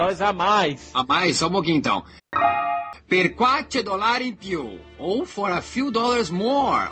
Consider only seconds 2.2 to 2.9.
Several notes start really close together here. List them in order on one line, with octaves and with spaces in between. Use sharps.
A#6 D#6 D6 F5 G#5